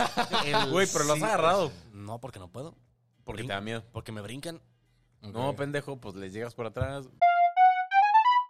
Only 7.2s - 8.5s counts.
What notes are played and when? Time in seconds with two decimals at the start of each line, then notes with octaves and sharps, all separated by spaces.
7.21 F5
7.56 F#5
7.91 G5
8.02 G#5
8.14 A5
8.25 B5